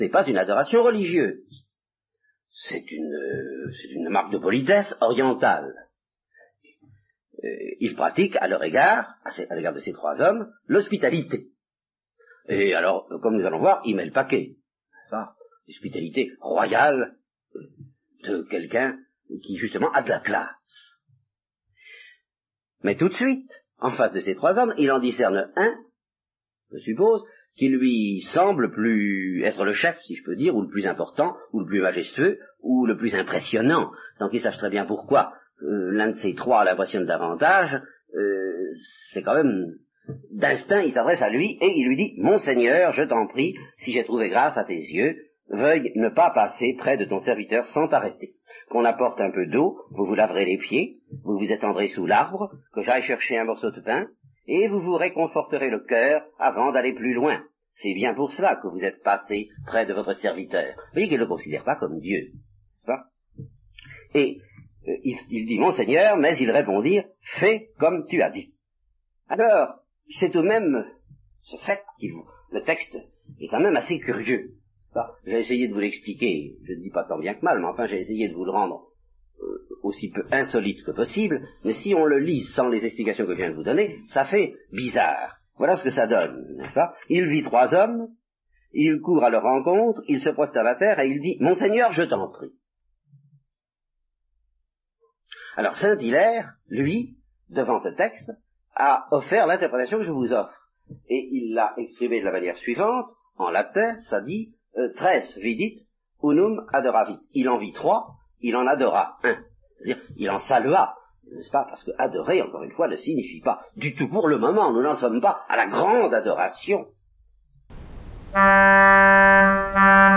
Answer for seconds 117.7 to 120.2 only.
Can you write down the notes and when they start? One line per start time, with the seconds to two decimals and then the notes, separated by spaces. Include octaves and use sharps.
118.34 G3
119.74 G3